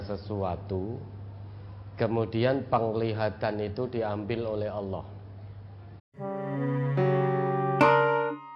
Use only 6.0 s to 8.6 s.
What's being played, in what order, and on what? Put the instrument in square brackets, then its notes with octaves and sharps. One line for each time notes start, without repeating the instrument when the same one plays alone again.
[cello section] C#3 [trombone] G3
[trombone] B3
[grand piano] F#3 [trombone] G4
[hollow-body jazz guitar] D4 [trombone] A#4 [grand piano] A#5 C6 D#6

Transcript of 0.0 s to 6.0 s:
sesuatu, kemudian penglihatan itu diambil oleh Allah,